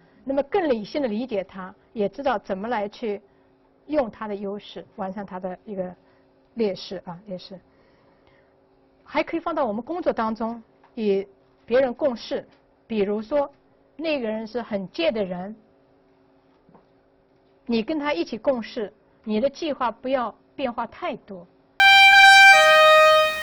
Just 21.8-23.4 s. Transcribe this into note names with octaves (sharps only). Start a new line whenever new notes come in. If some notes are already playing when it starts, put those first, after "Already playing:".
Already playing: G5
G5
D#5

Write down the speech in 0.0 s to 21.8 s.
那么更理性的理解他，也知道怎么来去用他的优势，完善他的一个劣势啊劣势。还可以放到我们工作当中，与别人共事，比如说。那个人是很贱的人，你跟他一起共事，你的计划不要变化太多，